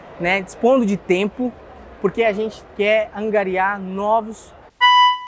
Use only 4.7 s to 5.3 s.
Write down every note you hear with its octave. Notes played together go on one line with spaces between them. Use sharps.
B5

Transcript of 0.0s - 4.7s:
né, dispondo de tempo, porque a gente quer angariar novos